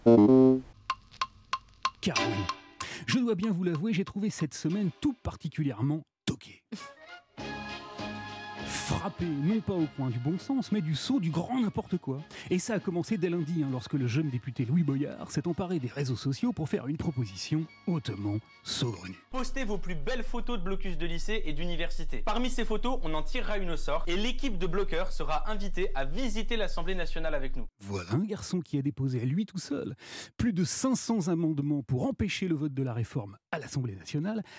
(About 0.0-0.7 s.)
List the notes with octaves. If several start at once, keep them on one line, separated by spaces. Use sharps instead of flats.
A#2
G#2
C3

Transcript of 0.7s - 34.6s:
Car oui, je dois bien vous l'avouer, j'ai trouvé cette semaine tout particulièrement toqué frappé, non pas au point du bon sens, mais du saut du grand n'importe quoi. Et ça a commencé dès lundi, hein, lorsque le jeune député Louis Boyard s'est emparé des réseaux sociaux pour faire une proposition hautement saugrenue. Postez vos plus belles photos de blocus de lycée et d'université. Parmi ces photos, on en tirera une au sort et l'équipe de bloqueurs sera invitée à visiter l'Assemblée nationale avec nous. Voilà un garçon qui a déposé à lui tout seul plus de 500 amendements pour empêcher le vote de la réforme à l'Assemblée nationale,